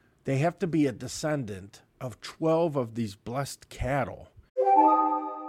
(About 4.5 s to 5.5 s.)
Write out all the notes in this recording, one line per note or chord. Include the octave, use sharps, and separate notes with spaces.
G4 C5
G5
D#4 A5
D#6